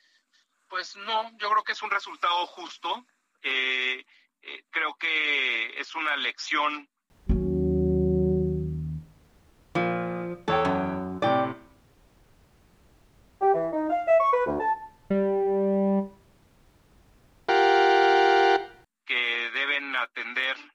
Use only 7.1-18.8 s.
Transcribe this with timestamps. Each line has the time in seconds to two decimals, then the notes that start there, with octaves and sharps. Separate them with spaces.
7.29 D#2 F#3 C#4
9.75 A#2 F3
10.48 E2 A4 C#5 G5
10.65 F#2
11.22 A2 C3 D5 G5
13.41 G4
13.54 E3
13.72 D#4
13.90 F5
14.08 E5
14.20 C#6
14.33 B4
14.46 D2
14.60 A5
15.10 G3
17.49 F4 G4 A#4 F#5